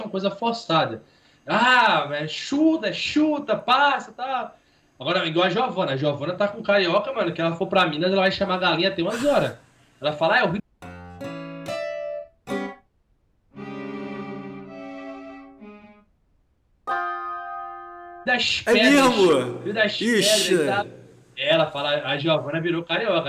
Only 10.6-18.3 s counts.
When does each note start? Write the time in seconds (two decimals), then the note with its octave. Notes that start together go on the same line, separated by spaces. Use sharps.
10.82 F2
11.21 E3 C#4
11.68 D5 E5
12.47 G3 B3 C#4 G4
13.55 C#3 G3 G#3 D4 G4
14.66 C#4 G4 E5
15.60 G#3
16.87 F4 G5 D#6